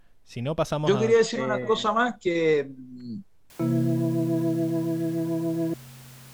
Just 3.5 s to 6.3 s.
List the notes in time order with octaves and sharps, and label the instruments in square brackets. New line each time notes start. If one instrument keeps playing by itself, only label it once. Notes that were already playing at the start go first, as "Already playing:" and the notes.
[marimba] C3 A#3 [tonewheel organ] E3 E4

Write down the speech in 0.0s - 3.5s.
Si no, pasamos Yo a... quería decir una Eh, cosa más que mm,